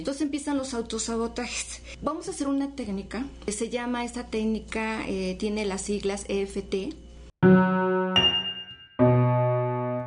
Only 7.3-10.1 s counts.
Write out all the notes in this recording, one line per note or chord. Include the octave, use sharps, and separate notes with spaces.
F#3
F7
B2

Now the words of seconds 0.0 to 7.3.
Entonces empiezan los autosabotajes. Vamos a hacer una técnica, se llama esta técnica, eh, tiene las siglas EFT,